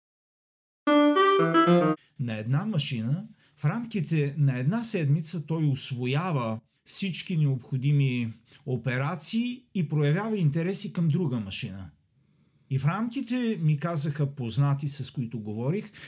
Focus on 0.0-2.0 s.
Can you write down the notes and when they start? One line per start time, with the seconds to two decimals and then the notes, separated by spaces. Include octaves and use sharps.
0.87 D4
1.16 G4
1.39 E3
1.54 E4
1.67 F3
1.80 D#3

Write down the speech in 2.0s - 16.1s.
на една машина, в рамките на една седмица той освоява всички необходими операции и проявява интереси към друга машина. И в рамките ми казаха познати, с които говорих,